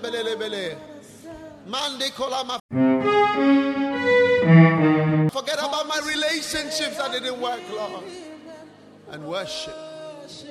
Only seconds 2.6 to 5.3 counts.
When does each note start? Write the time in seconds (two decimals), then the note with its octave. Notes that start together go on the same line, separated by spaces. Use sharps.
2.72 C3
3.03 G#4
3.39 C#4
3.95 B4
4.45 E3
4.79 D#3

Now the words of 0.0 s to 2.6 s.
belele bele. Kolama.